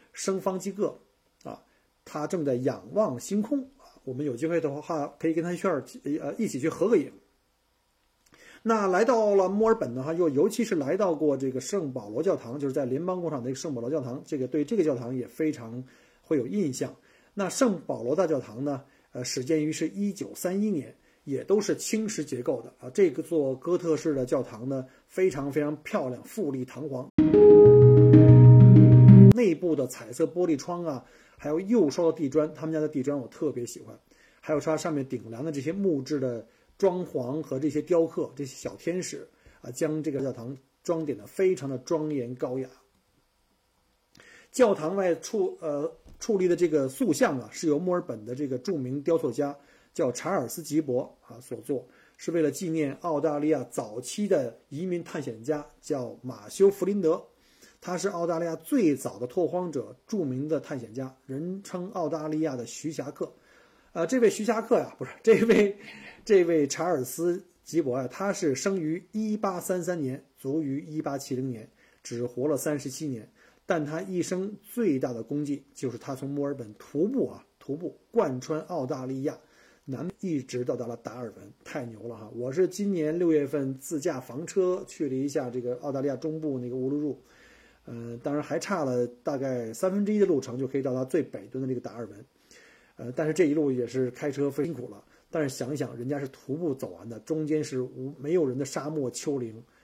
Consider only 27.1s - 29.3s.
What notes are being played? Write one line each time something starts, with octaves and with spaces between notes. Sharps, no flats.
D#4
G#4
D#4
B2
B2
D#4
D#4
B2
B2
G3
D#4
B2
G3